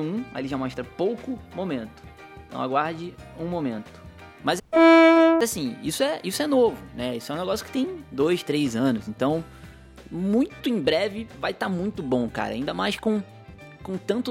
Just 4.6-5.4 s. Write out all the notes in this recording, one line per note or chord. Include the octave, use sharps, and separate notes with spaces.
E4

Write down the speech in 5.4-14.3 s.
assim, isso é, isso é novo, né? Isso é um negócio que tem dois, três anos. Então, muito em breve vai estar tá muito bom, cara. Ainda mais com, com tanto